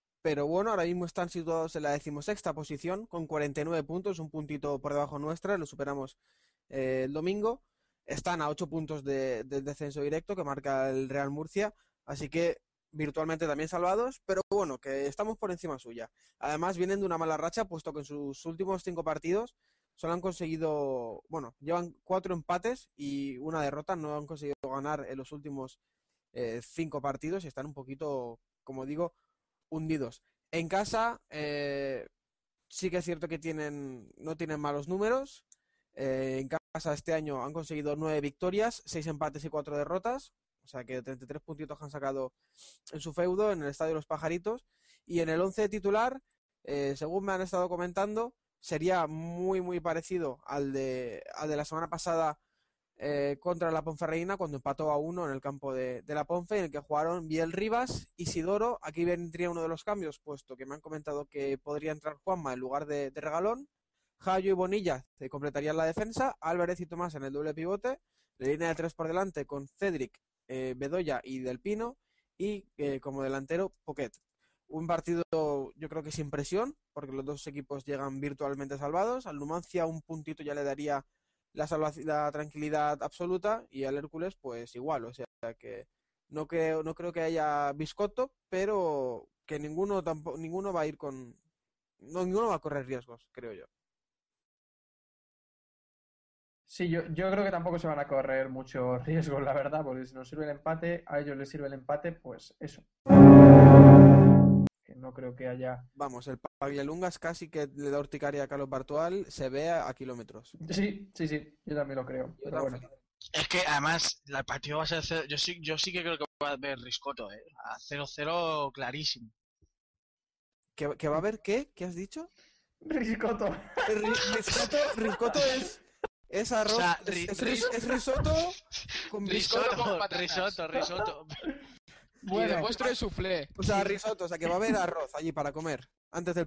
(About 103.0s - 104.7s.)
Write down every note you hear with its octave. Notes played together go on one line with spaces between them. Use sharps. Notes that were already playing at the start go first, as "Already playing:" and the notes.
G1 C2 C#3 G3 C#4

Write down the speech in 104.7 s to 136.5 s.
que no creo que haya... Vamos, el Paglialungas casi que le da urticaria a Carlos Bartual, se ve a, kilómetros. Sí, sí, sí, yo también lo creo. Yo Pero bueno. Es que además el partido va a ser cero- yo sí yo sí que creo que va a haber riscoto, eh. A 0-0 clarísimo. ¿Que, que va a haber qué? ¿Qué has dicho? Riscoto. Ri- Risotto, risotto es, es arroz, O sea, es, ri- es ris- es risotto con. Risotto con risotto, risotto. Y de Bueno, postre soufflé. O sea, risotto, o sea, que va a haber arroz allí para comer antes del